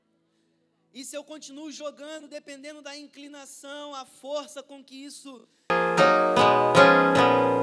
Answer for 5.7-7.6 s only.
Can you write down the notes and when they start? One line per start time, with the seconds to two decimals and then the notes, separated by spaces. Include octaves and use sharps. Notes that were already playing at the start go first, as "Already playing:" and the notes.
Already playing: F3 A#3 F4 G#4
5.97 F#3 A#3 D#4 A#4
6.36 B2 G#3 B3
6.75 F3 G#3 C#4 F4 G#4
7.15 A#2 F3 B3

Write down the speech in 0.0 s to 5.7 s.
E se eu continuo jogando, dependendo da inclinação, a força com que isso